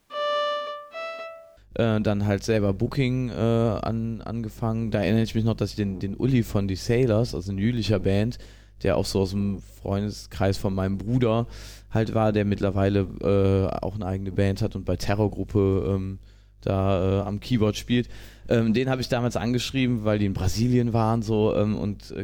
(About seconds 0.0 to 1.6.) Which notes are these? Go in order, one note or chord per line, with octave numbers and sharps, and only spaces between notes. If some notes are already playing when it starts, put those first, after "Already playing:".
D5
E5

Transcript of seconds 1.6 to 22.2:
äh, dann halt selber Booking äh, an, angefangen. Da erinnere ich mich noch, dass ich den, den Uli von die Sailors, also ein jülicher Band, der auch so aus dem Freundeskreis von meinem Bruder halt war, der mittlerweile äh, auch eine eigene Band hat und bei Terrorgruppe ähm, da äh, am Keyboard spielt. Ähm, den habe ich damals angeschrieben, weil die in Brasilien waren so ähm, und äh,